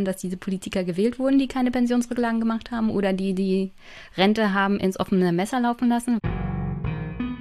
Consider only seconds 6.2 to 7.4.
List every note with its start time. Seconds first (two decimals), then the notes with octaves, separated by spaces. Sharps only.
6.24 F#1 A#2 E3
6.84 A#1 D#3
7.20 B3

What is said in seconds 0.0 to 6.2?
dass diese Politiker gewählt wurden, die keine Pensionsrücklagen gemacht haben oder die die Rente haben ins offene Messer laufen lassen,